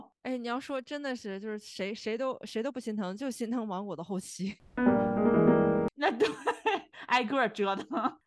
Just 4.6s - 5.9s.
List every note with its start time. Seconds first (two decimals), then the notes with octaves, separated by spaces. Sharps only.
4.77 B3
4.86 A#1 A#2 G3 A#3
5.17 G#3
5.25 A#3
5.34 E3 G#3
5.47 G3 A#3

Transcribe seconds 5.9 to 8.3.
那对，挨个折腾。